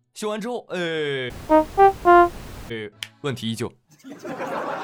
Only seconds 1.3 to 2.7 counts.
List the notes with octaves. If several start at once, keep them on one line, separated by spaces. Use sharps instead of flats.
D#4
G4
F4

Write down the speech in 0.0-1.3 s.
修完之后，哎，